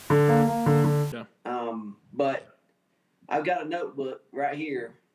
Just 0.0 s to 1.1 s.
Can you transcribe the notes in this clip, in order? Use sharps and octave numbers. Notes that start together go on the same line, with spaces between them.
D3
A#3
A#3
D3
D3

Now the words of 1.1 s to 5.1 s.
Yeah. Um, but I've got a notebook right here,